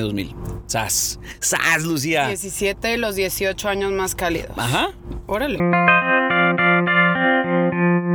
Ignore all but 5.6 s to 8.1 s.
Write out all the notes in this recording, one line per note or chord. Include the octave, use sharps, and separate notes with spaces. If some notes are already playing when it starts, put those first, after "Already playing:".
Already playing: F3
F4
C5 D#5
C4
F3 D5 F5
F3 D5 F5
F4 D5 F5
C4
F3
F3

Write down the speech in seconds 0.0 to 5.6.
2000. ¡Sas! ¡Sas, Lucía! 17 de los 18 años más cálidos. Ajá. Órale.